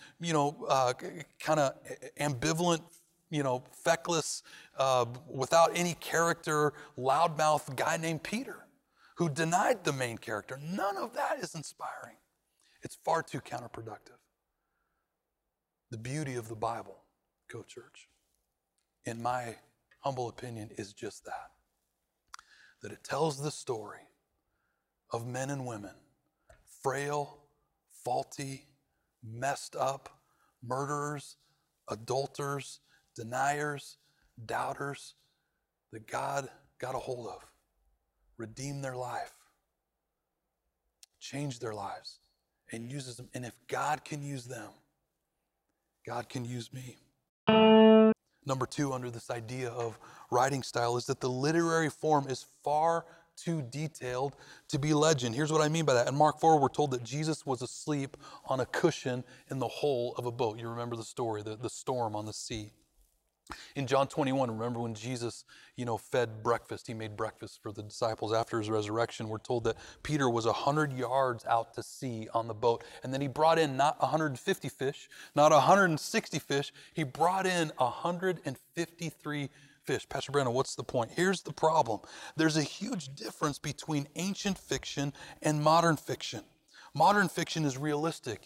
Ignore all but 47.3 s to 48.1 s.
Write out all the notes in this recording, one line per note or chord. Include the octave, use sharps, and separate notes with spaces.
A3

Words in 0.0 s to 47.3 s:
you know uh, kind of ambivalent you know feckless uh, without any character loudmouth guy named peter who denied the main character. None of that is inspiring. It's far too counterproductive. The beauty of the bible. Cove church in my humble opinion, is just that that it tells the story of men and women, frail, faulty, messed up, murderers, adulterers, deniers, doubters, that God got a hold of, redeemed their life, changed their lives, and uses them. And if God can use them, God can use me.